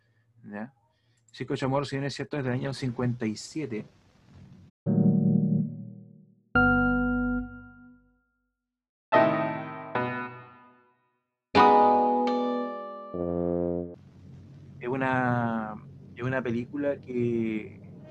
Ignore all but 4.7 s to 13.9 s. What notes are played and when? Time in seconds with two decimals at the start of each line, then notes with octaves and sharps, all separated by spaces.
4.86 A#2 D#3 F#3 G3 A3 A#3
6.55 G1 B3 F6
9.12 A2 C3 D#3 D#5 E5 A5
9.95 B2
11.55 G#3 B3 D#4 F#4 D5 B5 D#6
12.27 D5
13.14 F2